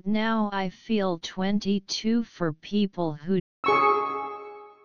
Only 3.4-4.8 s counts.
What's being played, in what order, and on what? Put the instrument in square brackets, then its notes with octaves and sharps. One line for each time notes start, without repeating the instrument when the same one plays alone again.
[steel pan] G#4 C#6 E6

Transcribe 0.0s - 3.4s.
now I feel 22 for people who